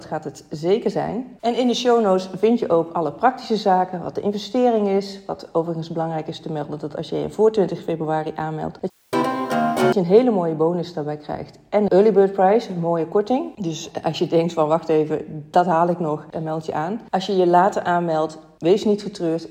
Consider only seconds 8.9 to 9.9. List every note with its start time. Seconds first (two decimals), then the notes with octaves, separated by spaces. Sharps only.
9.13 D3 B3 D4 E4 G4
9.24 C4
9.50 D#3 A#3 C4
9.77 C#3 A3 A#3 F#4 F#5